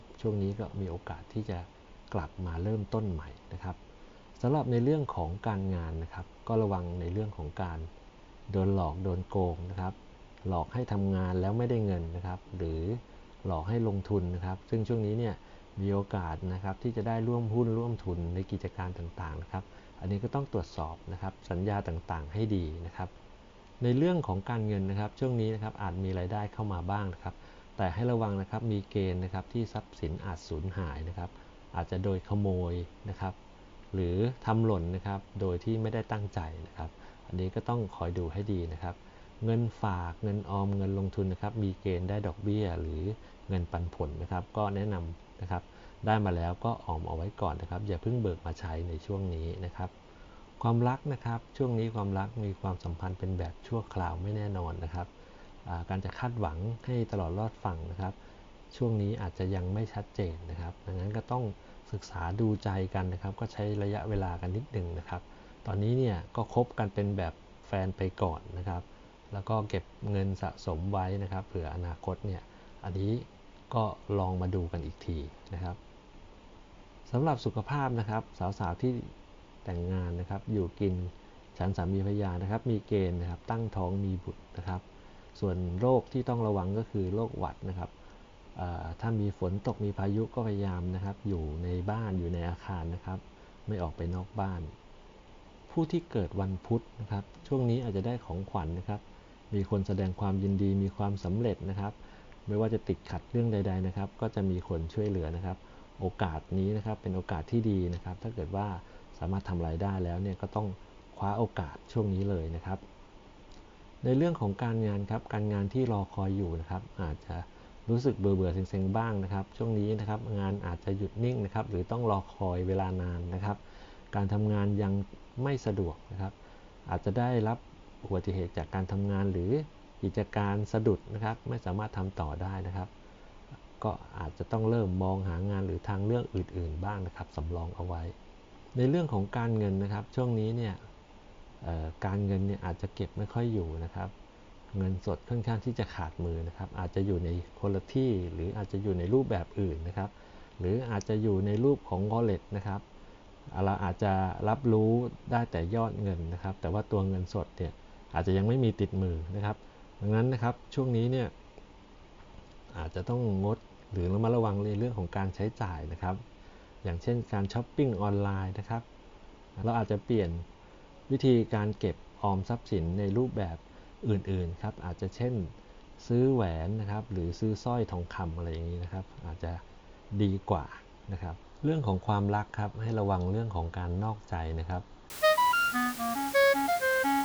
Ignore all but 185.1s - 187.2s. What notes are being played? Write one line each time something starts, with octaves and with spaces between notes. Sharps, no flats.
D#5
B5
F6
B3
A#3
C#4
C#5
C#4
F5
C5
C#4